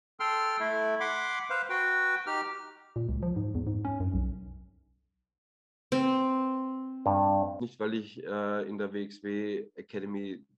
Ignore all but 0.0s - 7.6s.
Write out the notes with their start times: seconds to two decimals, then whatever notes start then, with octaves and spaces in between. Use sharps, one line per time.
0.20 A4 G5 C6 F6
0.60 A3 E4
1.00 F#5 B5 C6 D6
1.50 B4 C5 F5
1.70 F#4 B4 G5
2.26 D#4 G4 F6
2.96 A#2
3.09 C#2
3.23 F3
3.36 G#2
3.55 E2
3.67 G#2
3.85 C#4
4.00 F#2
4.14 B1
5.92 C4
7.06 G2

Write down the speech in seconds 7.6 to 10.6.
nicht, weil ich äh, in der WXW Academy